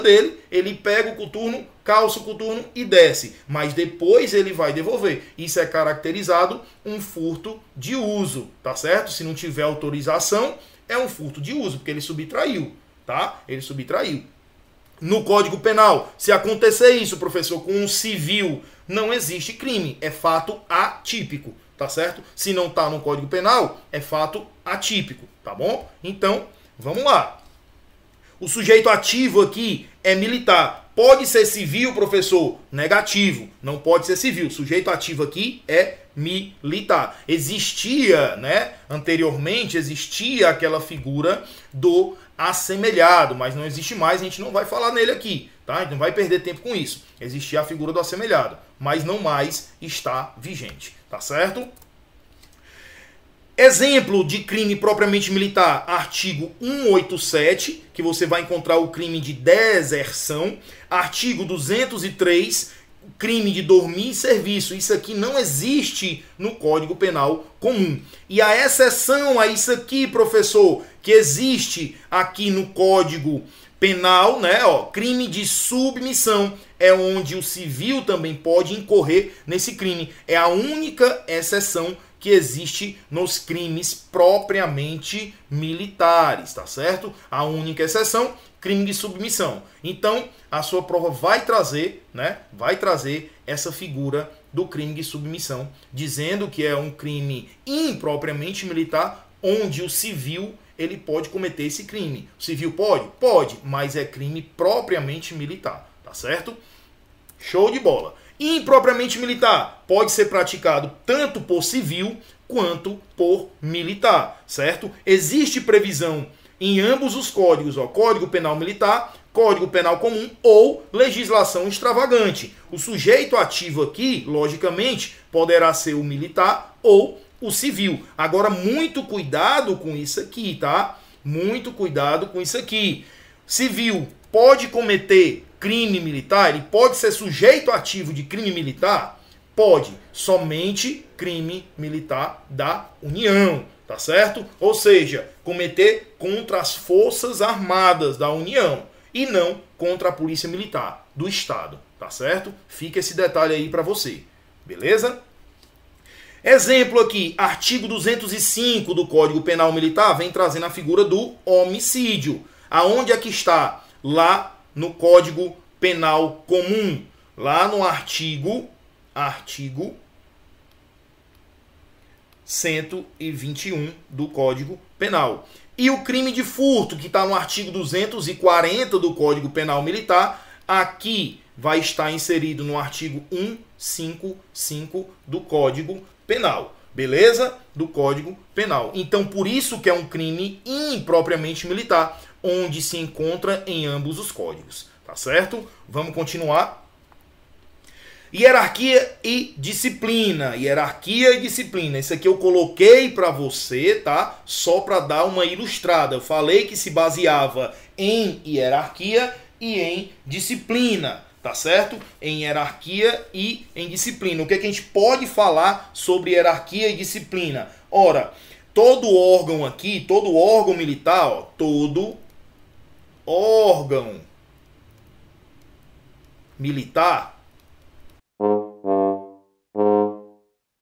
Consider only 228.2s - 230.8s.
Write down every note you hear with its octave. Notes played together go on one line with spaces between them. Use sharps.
G#2
G2
G#2